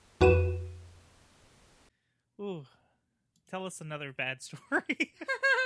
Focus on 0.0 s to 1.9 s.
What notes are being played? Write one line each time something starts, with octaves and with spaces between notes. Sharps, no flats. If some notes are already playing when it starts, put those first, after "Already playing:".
F2 F#4 B4 D#7 E7